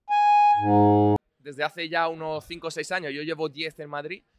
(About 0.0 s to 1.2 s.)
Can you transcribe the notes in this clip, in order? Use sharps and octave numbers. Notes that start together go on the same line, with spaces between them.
G#5
G#2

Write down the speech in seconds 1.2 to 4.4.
desde hace ya unos 5 o 6 años, yo llevo 10 en Madrid,